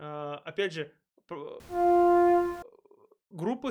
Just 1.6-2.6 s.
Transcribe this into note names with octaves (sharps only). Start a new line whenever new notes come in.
F4